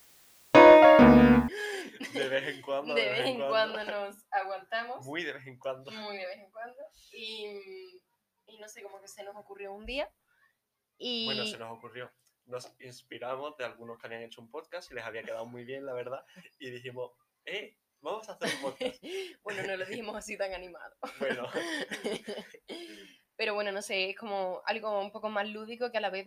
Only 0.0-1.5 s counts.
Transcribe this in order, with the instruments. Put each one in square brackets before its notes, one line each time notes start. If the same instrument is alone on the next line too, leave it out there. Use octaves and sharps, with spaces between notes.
[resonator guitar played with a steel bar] D#4 [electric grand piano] F4 B4 C#5
[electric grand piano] C#5 D#5 F5
D2 A#3 B3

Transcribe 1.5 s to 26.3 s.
De vez en cuando. de vez en cuando nos aguantamos. Muy de vez en cuando. muy de vez en cuando. Y, y no sé, como que se nos ocurrió un día. Y Bueno, se nos ocurrió. nos inspiramos de algunos que habían hecho un podcast y les había quedado muy bien, la verdad, y dijimos, ¡eh! Vamos a hacer un podcast. bueno, no lo dijimos así tan animado. Bueno. Pero bueno, no sé, es como algo un poco más lúdico que a la vez